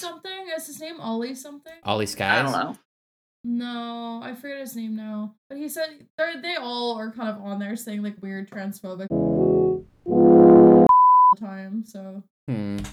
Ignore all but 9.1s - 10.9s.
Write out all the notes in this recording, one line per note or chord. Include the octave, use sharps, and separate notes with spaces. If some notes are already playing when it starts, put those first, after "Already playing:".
Already playing: E2 C#3 E3 G#3
F#4
G#2 F3 G#3 B3 F4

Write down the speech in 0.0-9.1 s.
something? Is his name Ollie something? Ollie I don't know. No, I forget his name now. But he said they they all are kind of on there saying like weird transphobic